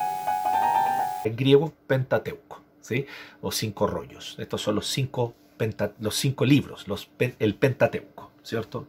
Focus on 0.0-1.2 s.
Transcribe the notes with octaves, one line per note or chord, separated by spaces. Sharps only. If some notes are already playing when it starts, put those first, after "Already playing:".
Already playing: F#5 G#5
F#5 G#5
F#5 G#5
G5 A5
G#5 A#5
G5 A5
G5 A5
F#5 G#5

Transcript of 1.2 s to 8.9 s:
en griego, pentateuco, ¿sí? o cinco rollos. Estos son los cinco, los cinco libros, los, el pentateuco, ¿cierto?